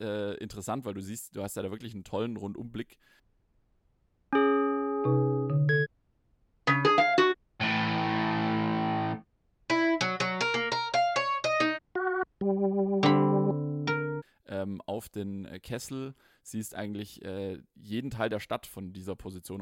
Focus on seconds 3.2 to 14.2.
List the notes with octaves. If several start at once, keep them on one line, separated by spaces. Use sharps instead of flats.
C#4 G#4
C3 D#4
D3
A4 G#6
C#3
G#4
F5
F#4
A2 E3
E4
F#3
F#3
A#4
A#3
A#4
F5
C#5
D#5
D#4
F#4
G3
D3 C4 B5
A#4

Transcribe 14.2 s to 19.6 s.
ähm, auf den äh, Kessel, siehst eigentlich äh, jeden Teil der Stadt von dieser Position